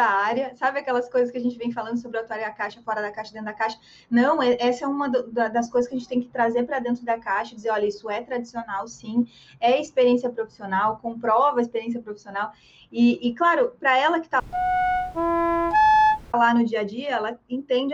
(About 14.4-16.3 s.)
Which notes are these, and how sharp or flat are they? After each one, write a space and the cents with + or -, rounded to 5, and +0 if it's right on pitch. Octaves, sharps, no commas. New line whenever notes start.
F#5 -15
E4 +40
A5 -35